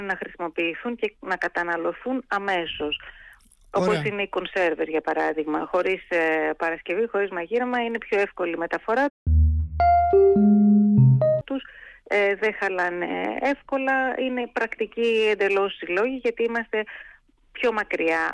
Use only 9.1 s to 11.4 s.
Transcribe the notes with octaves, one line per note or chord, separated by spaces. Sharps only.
D#2
F5
G4
G#3
C3
D#5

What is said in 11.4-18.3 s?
τους. Ε, δεν χαλάνε εύκολα. Είναι πρακτική εντελώς συλλόγη γιατί είμαστε πιο μακριά